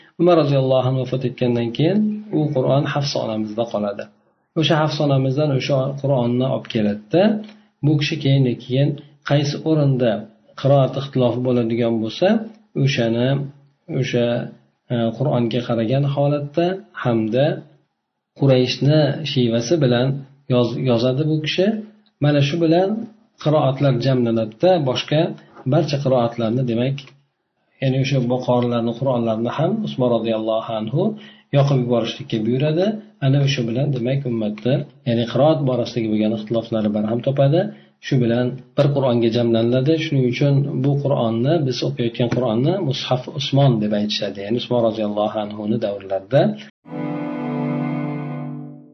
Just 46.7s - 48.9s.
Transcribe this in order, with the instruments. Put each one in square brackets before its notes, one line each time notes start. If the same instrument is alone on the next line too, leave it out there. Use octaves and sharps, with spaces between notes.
[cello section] D3 E3 F3 B3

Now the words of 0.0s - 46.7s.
Umar roziyallohu anhu vafot etgandan keyin u qur'on hafsa onamizda qoladi. O'sha hafsa onamizdan o'sha qur'onni olib keladida bu kishi keyin keyin qaysi o'rinda qiroat ixtilofi bo'ladigan bo'lsa o'shani o'sha e, qur'onga qaragan holatda hamda qurayshni shivasi bilan yozadi bu kishi. Mana shu bilan qiroatlar jamlanadida boshqa barcha qiroatlarni demak ya'ni o'sha boqorlarni qur'onlarni ham usmon roziyallohu anhu yoqib yuborishlikka buyuradi. Ana o'sha bilan demak ummatni ya'ni qiroat borasidagi bo'lgan ixtiloflari barham topadi. Shu bilan bir qur'onga jamlaniladi shuning uchun bu qur'onni biz o'qiyotgan qur'onni mushaf usmon deb aytishadi. Ya'ni usmon roziyallohu anhuni davrlarida